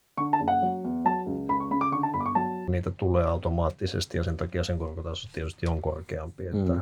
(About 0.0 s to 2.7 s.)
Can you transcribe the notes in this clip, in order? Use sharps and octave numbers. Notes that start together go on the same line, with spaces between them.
D3 C#6
A5
F#1
F#5
F#3
E2
F#3 A5
C#2
C#2 B5
C#6
C#3 B5
D6
D3 C#6
A5
G1 B5
D6
C#6
F#3 A5